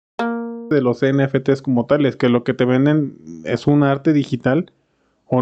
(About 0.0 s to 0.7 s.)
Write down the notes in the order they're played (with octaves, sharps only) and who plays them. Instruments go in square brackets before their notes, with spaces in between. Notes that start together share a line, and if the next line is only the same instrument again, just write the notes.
[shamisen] A#3